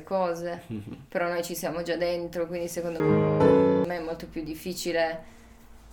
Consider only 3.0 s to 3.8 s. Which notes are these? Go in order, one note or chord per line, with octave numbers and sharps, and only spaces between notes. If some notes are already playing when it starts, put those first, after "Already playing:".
Already playing: D#2 D#3 G#4 A#4
G#2
F#2 A4 B4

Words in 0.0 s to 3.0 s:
cose, mm-hmm. però noi ci siamo già dentro, quindi secondo